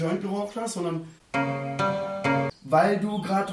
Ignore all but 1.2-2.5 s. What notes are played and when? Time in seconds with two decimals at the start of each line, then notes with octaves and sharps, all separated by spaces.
1.34 C#3 A#3
1.79 G3
2.24 C#3 A#3